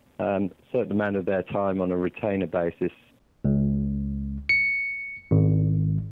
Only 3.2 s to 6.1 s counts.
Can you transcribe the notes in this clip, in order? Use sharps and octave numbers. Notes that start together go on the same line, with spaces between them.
C#2
C#7
G#1